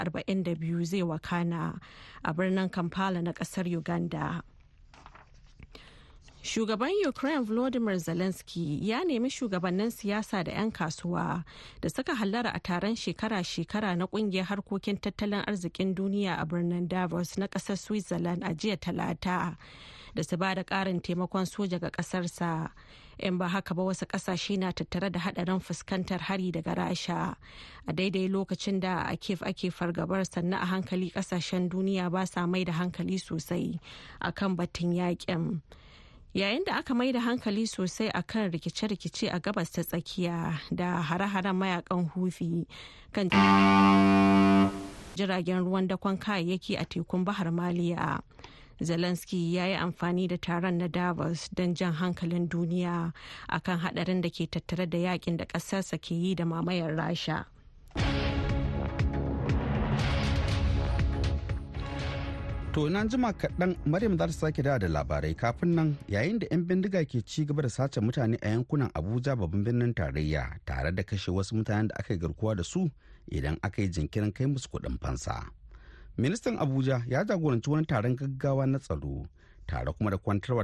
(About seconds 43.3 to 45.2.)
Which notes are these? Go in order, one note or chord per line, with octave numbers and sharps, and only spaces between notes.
G2 G3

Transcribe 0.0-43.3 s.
42 zai wakana a birnin kampala na ƙasar uganda. Shugaban Ukraine Volodymyr Zelensky ya nemi shugabannin siyasa da 'yan kasuwa da suka hallara a taron shekara-shekara na ƙungiyar harkokin tattalin arzikin duniya a birnin Davos na ƙasar Switzerland a jiya talata da su ba da karin taimakon soja ga kasarsa. In ba haka ba wasu ƙasashe na tattare da hadarin fuskantar hari daga rasha a daidai lokacin da a kif ake fargabar sannan a hankali ƙasashen duniya ba sa mai da hankali sosai akan batun yaƙin. Yayin da aka mai da hankali sosai a kan rikice-rikice a gabas ta tsakiya da hare-haren mayaƙan hufi kan